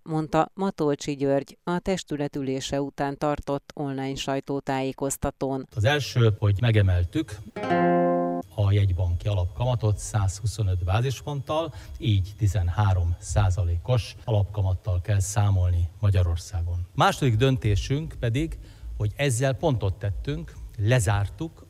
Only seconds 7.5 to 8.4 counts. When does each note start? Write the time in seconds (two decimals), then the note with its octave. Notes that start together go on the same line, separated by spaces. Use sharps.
7.56 G#3
7.63 C4
7.70 F3